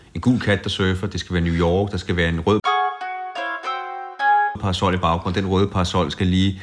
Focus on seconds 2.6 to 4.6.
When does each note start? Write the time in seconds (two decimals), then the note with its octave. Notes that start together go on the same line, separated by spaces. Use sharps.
2.64 G#4 F#5 C#6 F6
3.01 F#4
3.35 E4 C5 C#5 F5
3.63 F#4 C5 G5 E6
4.19 C#4 G#4